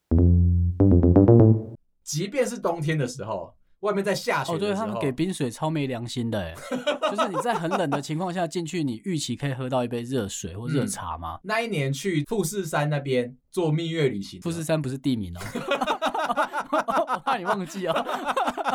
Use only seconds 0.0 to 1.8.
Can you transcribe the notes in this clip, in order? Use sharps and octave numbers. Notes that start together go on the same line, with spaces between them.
E2
F2
G2
F2
F2
G2
A#2
A2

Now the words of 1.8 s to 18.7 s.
即便是冬天的时候，外面在下雪哦，对，他们给冰水超没良心的，就是你在很冷的情况下进去，你预期可以喝到一杯热水或热茶吗？嗯，那一年去富士山那边做蜜月旅行，富士山不是地名哦，我怕你忘记哦。